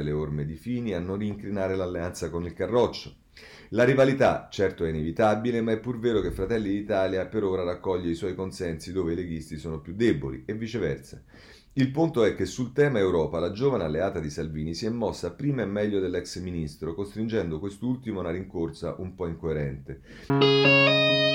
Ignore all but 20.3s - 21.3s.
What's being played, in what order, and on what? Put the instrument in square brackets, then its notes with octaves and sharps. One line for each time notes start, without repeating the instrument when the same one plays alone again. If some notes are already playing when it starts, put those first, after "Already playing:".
Already playing: [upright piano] C#3
[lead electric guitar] G#4
[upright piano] C#3 [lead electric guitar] C#5
[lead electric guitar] D#5
[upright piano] C#3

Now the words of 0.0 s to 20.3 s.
le orme di Fini, a non rincrinare l'alleanza con il Carroccio. La rivalità certo è inevitabile, ma è pur vero che Fratelli d'Italia per ora raccoglie i suoi consensi dove i leghisti sono più deboli e viceversa. Il punto è che sul tema Europa la giovane alleata di Salvini si è mossa prima e meglio dell'ex ministro, costringendo quest'ultimo a una rincorsa un po' incoerente.